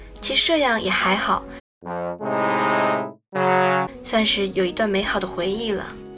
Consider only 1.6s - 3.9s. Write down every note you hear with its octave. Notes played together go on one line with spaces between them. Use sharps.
F2
A2 C3 G#3 D#4 E4
C#3 F#3